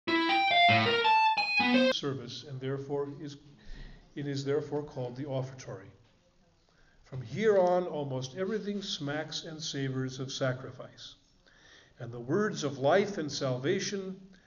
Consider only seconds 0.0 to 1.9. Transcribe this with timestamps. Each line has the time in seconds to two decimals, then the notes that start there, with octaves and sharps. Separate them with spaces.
0.08 E4
0.29 G5
0.51 F5
0.69 A2
0.86 A#4
1.05 A5
1.38 G#5
1.60 B3
1.74 C5